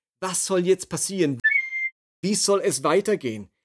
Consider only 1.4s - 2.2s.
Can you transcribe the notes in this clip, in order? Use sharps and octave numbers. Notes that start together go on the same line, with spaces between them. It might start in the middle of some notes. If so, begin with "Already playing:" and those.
A6
C#7
C7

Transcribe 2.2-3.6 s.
Wie soll es weitergehen?